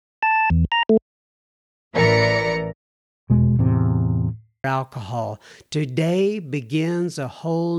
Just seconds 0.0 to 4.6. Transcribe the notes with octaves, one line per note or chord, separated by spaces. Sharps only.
A5
E2
A#5
A3
A1 E3 A#4 D5 A#5 C#7
F1 E2 B2 G#3
E2 A2 C3